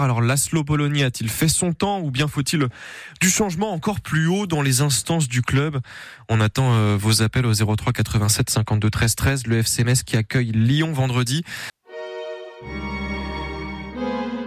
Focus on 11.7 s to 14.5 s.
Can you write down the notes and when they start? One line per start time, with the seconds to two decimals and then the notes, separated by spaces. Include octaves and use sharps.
11.88 F#4 A#4 D#5
12.64 C#2 D#3 G3 A#5 C#6
13.95 G#3 A#3 B3 G#4 B4 C5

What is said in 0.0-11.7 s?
Alors Laszlo Poloni a-t-il fait son temps ou bien faut-il du changement encore plus haut dans les instances du club? On attend euh, vos appels au 03 87 52 13 13. Le FC Metz qui accueille Lyon vendredi.